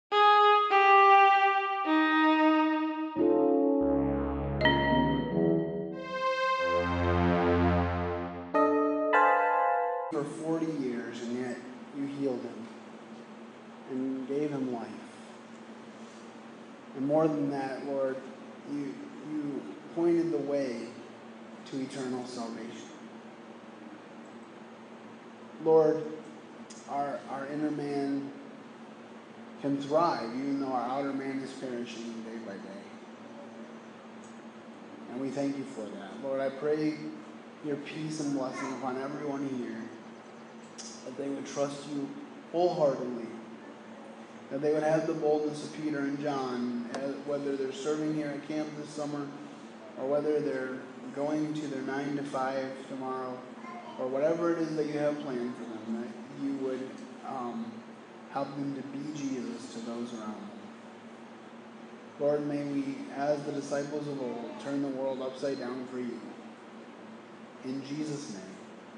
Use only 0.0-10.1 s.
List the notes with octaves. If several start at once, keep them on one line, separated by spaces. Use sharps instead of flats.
G#4
G4
D#4
C#4 D#4 F4 A4
C#2
A#2 C#4 D#5
D#2 D#3 B3
E2 F#3
C5
F2
D4 A4 D#5
B4 C5 F5 G#5 A5 B5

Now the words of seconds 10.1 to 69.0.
for 40 years, and yet you healed him and gave him life. And more than that, Lord, you, you pointed the way to eternal salvation. Lord, our, our inner man can thrive even though our outer man is perishing day by day. And we thank you for that. Lord, I pray your peace and blessing upon everyone here, that they would trust you wholeheartedly, that they would have the boldness of Peter and John, whether they're serving here at camp this summer or whether they're going to their 9 to 5 tomorrow, or whatever it is that you have planned for them, that you would. Um, Help them to be Jesus to those around them. Lord, may we, as the disciples of old, turn the world upside down for you. In Jesus' name,